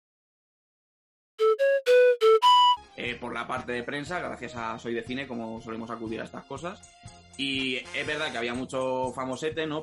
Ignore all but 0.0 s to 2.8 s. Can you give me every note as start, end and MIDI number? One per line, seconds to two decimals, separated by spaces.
1.39 1.52 69
1.59 1.76 73
1.87 2.10 71
2.21 2.36 69
2.42 2.71 83